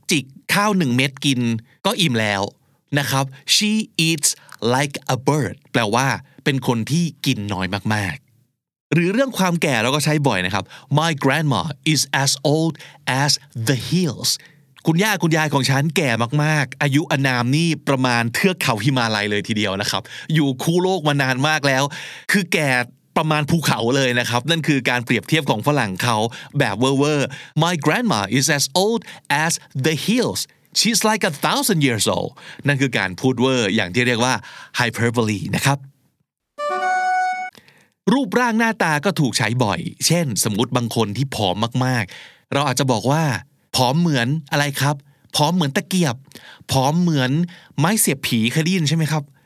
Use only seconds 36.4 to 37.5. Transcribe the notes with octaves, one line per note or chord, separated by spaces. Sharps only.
D5
F#4
F#5